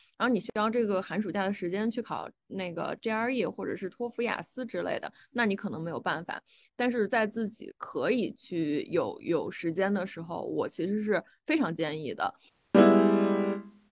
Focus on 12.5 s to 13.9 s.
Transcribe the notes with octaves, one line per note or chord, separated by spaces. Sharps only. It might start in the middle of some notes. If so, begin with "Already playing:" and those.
G3 G#3 B3 E4